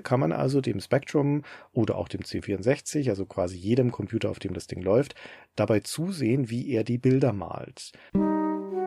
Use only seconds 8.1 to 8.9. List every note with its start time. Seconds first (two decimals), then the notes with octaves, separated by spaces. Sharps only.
8.15 G3 D#4
8.69 F#4